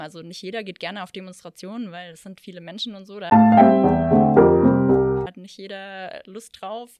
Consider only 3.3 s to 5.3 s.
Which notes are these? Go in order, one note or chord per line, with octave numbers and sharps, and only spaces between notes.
A2 F5 A5
F5
G3 C4 E5 G5
E2
D3 A3 C4
F2 G4 A#4
C3 G3 C4
C2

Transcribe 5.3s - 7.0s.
hat nicht jeder Lust drauf.